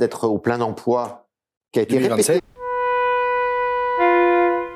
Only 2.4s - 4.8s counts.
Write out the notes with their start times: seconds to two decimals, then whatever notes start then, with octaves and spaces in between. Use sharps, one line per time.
2.58 B4
4.00 F4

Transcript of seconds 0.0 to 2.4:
d'être au plein emploi qui a été répétée